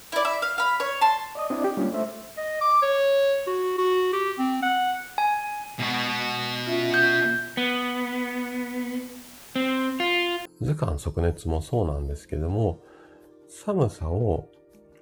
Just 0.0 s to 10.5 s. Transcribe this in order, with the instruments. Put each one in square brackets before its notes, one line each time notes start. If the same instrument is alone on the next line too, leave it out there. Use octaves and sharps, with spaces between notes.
[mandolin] E4 D5
E5 B5
F5
F5 B5
C#5
A5 C6
[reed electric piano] D5 D#5 D#6
C4 D4 E4 D5 D#5
G4
G3 G#3 A#3 C#4 D4 F4
A3 C5 E5
[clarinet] D#5
D6
C#5
F#4
F#4
G4
C4
F#5
[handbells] G#5
[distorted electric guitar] B2 F#4 [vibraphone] G#3
[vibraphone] C#4 F4 E5
[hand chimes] G6
[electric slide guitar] B3
C4
F4